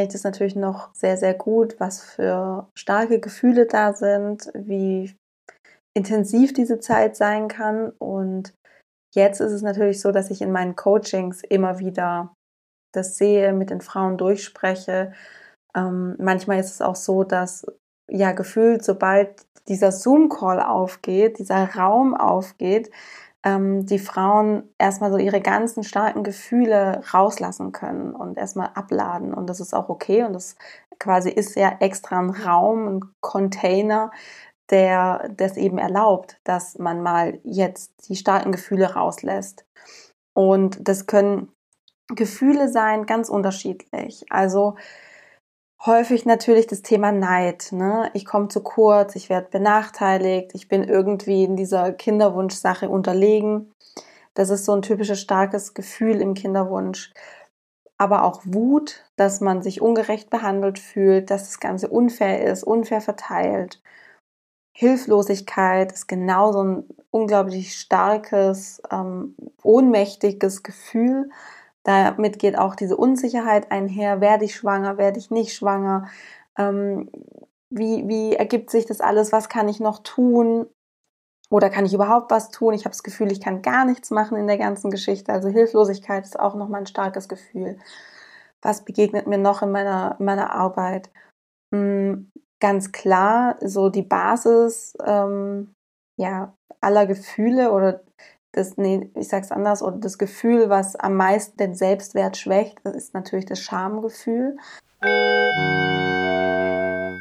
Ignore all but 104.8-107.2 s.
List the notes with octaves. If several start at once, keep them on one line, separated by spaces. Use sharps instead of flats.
G#3 B4 F#5 G6 C#7
F#2 D#3
E5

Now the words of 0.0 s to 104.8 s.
ich das natürlich noch sehr, sehr gut, was für starke Gefühle da sind, wie intensiv diese Zeit sein kann. Und jetzt ist es natürlich so, dass ich in meinen Coachings immer wieder das sehe, mit den Frauen durchspreche. Ähm, manchmal ist es auch so, dass ja gefühlt, sobald dieser Zoom-Call aufgeht, dieser Raum aufgeht, ähm, die Frauen erstmal so ihre ganzen starken Gefühle rauslassen können und erstmal abladen. Und das ist auch okay. Und das quasi ist ja extra ein Raum, ein Container, der das eben erlaubt, dass man mal jetzt die starken Gefühle rauslässt. Und das können Gefühle sein, ganz unterschiedlich. Also häufig natürlich das Thema Neid. Ne? Ich komme zu kurz, ich werde benachteiligt, ich bin irgendwie in dieser Kinderwunschsache unterlegen. Das ist so ein typisches starkes Gefühl im Kinderwunsch. Aber auch Wut, dass man sich ungerecht behandelt fühlt, dass das Ganze unfair ist, unfair verteilt. Hilflosigkeit ist genauso ein unglaublich starkes, ähm, ohnmächtiges Gefühl, damit geht auch diese Unsicherheit einher, werde ich schwanger, werde ich nicht schwanger, ähm, wie, wie ergibt sich das alles, was kann ich noch tun oder kann ich überhaupt was tun? Ich habe das Gefühl, ich kann gar nichts machen in der ganzen Geschichte. Also Hilflosigkeit ist auch nochmal ein starkes Gefühl. Was begegnet mir noch in meiner, in meiner Arbeit? Hm, ganz klar, so die Basis ähm, ja, aller Gefühle oder das, nee, ich sag's anders, oder das Gefühl, was am meisten den Selbstwert schwächt, ist natürlich das Schamgefühl.